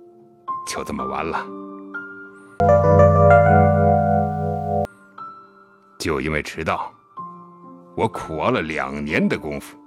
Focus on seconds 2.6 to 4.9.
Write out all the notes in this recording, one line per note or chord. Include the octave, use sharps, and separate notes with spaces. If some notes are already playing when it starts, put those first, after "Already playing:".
Already playing: F#2 D#3 G#3 G#4 B4 F5
D5
F#2 D#3 G#3 B4
D5
D5
F5
F#2 D#3 G#3 F#5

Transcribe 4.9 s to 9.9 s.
就因为迟到，我苦熬了两年的功夫，